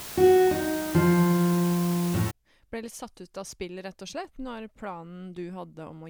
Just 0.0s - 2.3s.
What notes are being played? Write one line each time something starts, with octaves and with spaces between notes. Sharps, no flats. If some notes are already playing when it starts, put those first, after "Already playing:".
F#4
D#4
F3
A2